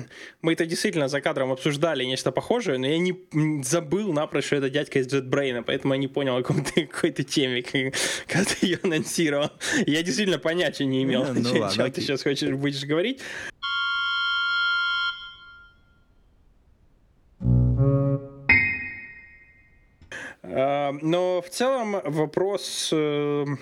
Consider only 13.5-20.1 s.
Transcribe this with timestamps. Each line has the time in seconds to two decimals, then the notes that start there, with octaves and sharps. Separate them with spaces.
13.63 C6 C#6 F6
17.43 B1
17.80 C#3
18.49 A#6 C7 C#7 D#7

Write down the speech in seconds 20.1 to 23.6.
А, но в целом вопрос, э,